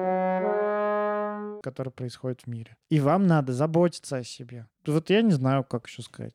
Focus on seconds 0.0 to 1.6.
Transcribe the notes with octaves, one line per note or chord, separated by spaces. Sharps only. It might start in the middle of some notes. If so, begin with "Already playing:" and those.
Already playing: F#3
G#3